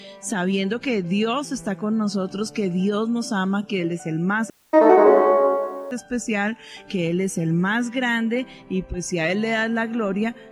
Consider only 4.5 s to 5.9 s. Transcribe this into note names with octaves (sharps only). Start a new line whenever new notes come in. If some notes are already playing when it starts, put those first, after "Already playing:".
D#4
A3
F#4
G#3
C#4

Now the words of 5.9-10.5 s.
especial, que Él es el más grande y pues si a Él le das la gloria,